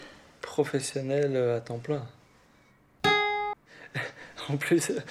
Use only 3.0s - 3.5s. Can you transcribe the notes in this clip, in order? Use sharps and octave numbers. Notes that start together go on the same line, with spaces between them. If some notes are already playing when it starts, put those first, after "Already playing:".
G#4